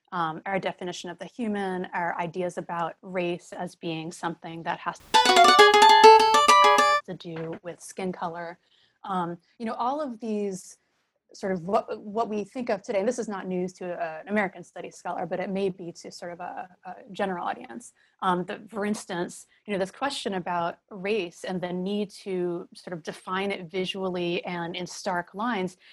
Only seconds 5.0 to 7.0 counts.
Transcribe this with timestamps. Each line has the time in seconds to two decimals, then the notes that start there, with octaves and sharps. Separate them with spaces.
5.14 B4 A5
5.25 F#5
5.29 F#4
5.36 F5
5.44 D5 F#5
5.59 G#4 G#5
5.74 G#4
5.82 A5
5.89 G#4
6.04 A4
6.19 A4
6.34 D5
6.48 D5 B5
6.64 G#4
6.78 D5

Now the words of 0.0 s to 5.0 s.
um, our definition of the human, our ideas about race as being something that has